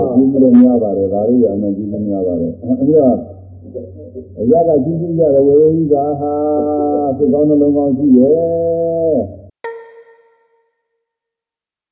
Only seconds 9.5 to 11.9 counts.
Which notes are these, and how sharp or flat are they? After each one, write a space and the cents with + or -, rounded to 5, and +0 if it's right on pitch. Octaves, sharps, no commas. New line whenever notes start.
A#4 -30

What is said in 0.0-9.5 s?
ကြီးကြီးလည်းများပါတယ်ဒါလေးရအမှန်ကြီးကြီးများပါတယ်အဲဒီတော့အရာကကြီးကြီးကြတယ်ဝေဟိကဟာသိကောင်းနှလုံးကောင်းရှိရဲ့